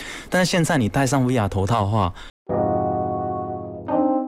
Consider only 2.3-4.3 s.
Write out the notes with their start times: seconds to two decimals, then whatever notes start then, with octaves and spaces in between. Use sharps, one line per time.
2.49 F2 G#2 C3 F#4 B4 D#5 F5
3.88 C4 D4 D#4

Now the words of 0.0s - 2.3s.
但是现在你戴上 VR 头套的话，